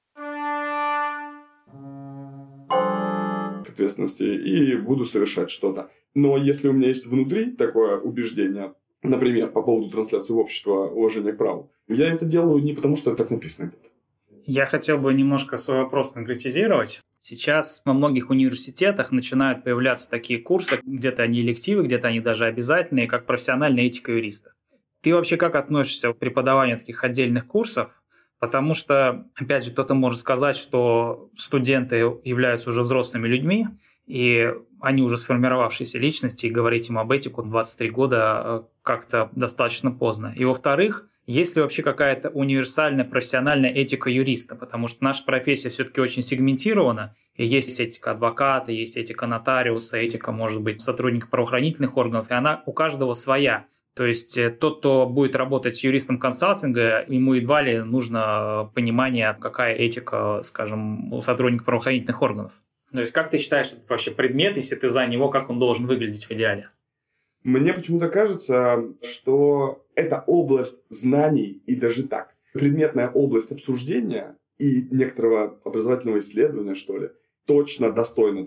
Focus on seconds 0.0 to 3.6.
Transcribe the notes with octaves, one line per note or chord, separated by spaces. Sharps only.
D4
C#3
F3 G3 D4 G#4 A4 C5 G5 C6